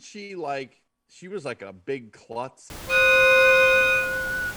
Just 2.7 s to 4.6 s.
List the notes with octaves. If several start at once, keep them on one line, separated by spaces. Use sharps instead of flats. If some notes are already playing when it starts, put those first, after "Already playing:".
C5 D#6 F#6